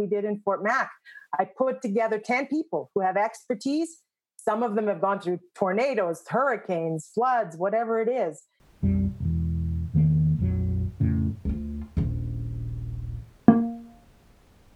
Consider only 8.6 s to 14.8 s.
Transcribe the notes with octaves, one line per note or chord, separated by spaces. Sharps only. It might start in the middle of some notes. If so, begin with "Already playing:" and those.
B1 F2 G3
E1 E2
E2 D#3 F3 A#3
A#1 F2 F#3
F2 A2 C#3
D2 F4
D#1 A#1
A#3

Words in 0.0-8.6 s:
we did in Fort Mac. I put together 10 people who have expertise. Some of them have gone through tornadoes, hurricanes, floods, whatever it is.